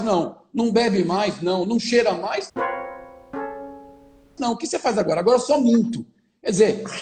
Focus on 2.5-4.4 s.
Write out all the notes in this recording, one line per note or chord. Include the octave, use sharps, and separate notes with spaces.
C4 F4 A#4 B4 C#5
C#4 A4